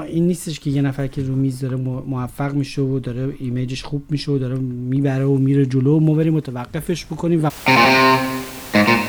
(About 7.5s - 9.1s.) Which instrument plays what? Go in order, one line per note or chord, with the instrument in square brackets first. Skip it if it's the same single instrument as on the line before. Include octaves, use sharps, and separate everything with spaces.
[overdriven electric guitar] C3
A#2
C3
G#2
A#2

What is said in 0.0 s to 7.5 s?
این نیستش که یه نفر که رو میز داره موفق میشه و داره ایمیجش خوب میشه و داره می‌بره و میره جلو ما بریم متوقفش بکنیم و